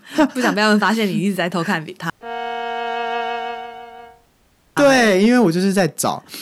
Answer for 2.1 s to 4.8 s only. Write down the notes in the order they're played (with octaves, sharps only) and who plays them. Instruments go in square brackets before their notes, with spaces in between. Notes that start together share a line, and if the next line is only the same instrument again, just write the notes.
[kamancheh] A#3 F#5